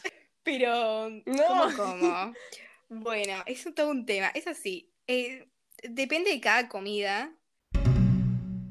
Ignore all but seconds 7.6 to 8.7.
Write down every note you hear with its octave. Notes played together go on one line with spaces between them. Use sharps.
C#4
B2
F#3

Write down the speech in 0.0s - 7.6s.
Pero, No. ¿cómo como? Bueno, es todo un tema. Es así. eh, depende de cada comida.